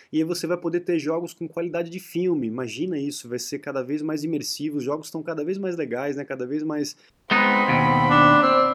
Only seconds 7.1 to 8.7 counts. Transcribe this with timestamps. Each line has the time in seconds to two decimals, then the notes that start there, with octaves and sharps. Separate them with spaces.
7.31 G#3 B3 C4 D#4 B5
7.68 D#2 B2
8.10 D4
8.43 C4 D5